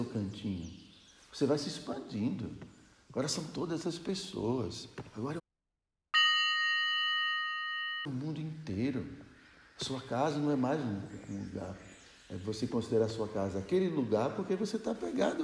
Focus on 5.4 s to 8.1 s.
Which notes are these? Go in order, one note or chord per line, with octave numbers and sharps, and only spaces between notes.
D#6 A#6 F#7